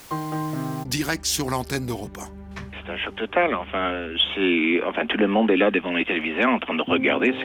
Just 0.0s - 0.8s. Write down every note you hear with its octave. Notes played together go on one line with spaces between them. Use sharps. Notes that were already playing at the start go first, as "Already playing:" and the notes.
D#3 C6
D#3
C3